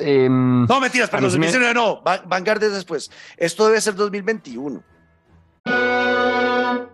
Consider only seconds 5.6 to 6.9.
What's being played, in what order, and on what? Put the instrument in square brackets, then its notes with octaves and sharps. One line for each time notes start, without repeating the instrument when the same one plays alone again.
[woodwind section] F#2 F#5 [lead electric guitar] B3